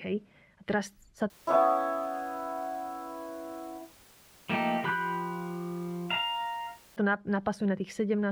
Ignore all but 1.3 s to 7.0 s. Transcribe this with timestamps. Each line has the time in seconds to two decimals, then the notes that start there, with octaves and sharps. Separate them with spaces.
1.47 B3 C#4 E4
4.49 F3 A3 A#3 D#4 G4
4.84 F3 G4 B5 F#6 G6
6.10 F5 A#5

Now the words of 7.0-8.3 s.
to napasuje na tých 17